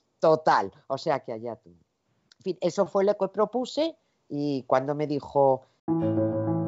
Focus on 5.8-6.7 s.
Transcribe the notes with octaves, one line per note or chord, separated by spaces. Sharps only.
E3
A2
A2
A2
E3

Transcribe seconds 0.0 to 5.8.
total. O sea que allá tú. En fin, eso fue lo que propuse y cuando me dijo